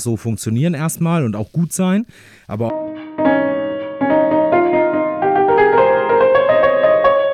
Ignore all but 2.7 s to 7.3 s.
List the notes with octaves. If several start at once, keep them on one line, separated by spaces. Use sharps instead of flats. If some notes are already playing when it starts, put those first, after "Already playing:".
Already playing: D#4
D#4
C#4
C#4
D#4
D#4
F4
D#4
D#4
G4
G4
A#4
G#4
A#4
C5
A#4
C5
C#5
D#5
C#5
D#5
C#5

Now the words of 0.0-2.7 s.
so funktionieren erstmal und auch gut sein. Aber